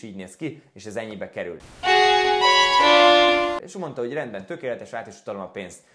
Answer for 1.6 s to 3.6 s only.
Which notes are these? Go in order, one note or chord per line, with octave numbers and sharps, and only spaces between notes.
F#4 G#4
C#5 B5
D4 F4